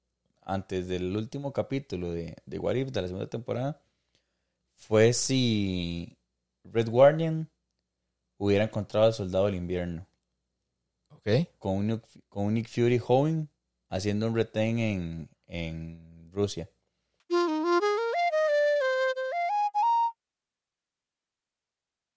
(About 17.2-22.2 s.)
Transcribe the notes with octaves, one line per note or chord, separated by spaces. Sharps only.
F4
D#4
F4
G#4
A#4
F5
D#5
D5
C5
C5
F5
G#5
G#5
A#5